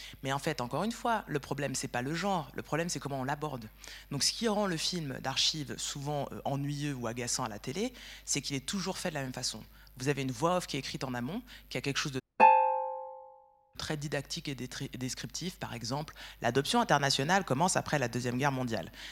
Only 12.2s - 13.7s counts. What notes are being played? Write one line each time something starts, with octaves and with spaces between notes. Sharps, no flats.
C5 G#5 A5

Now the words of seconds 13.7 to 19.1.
très didactique et descriptif. Par exemple, l'adoption internationale commence après la Deuxième Guerre mondiale.